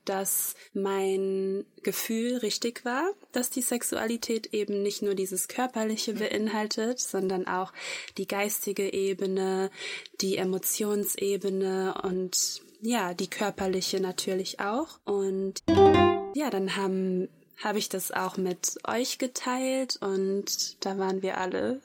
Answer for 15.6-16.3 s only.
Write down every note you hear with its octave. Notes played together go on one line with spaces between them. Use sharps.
E4
G4
D#4
F4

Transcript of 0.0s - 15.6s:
dass mein Gefühl richtig war, dass die Sexualität eben nicht nur dieses körperliche beinhaltet, sondern auch die geistige Ebene, die Emotionsebene und ja, die körperliche natürlich auch. Und